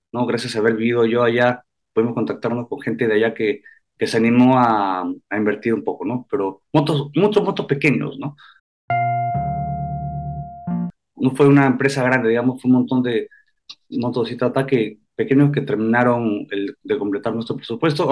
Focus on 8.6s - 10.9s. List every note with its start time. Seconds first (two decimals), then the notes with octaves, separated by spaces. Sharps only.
8.90 B2 F5
9.34 D2 C#3 F#3
10.67 F3 A#3